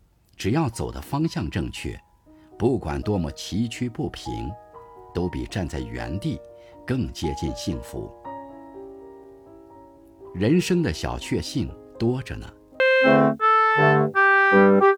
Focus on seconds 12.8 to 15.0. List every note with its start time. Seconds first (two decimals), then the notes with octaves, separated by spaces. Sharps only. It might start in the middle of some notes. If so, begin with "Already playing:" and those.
Already playing: C5
13.03 E2 D3 A3 C4
13.40 A4
13.77 G2 D3 A3
14.15 G4
14.52 G2 G3 C4
14.81 G4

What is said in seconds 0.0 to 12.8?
只要走的方向正确，不管多么崎岖不平，都比站在原地更接近幸福。人生的小确幸多着呢，